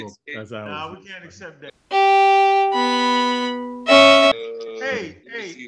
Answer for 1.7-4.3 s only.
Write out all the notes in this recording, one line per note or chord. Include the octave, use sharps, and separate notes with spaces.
G4
B3 B5
C#4 E5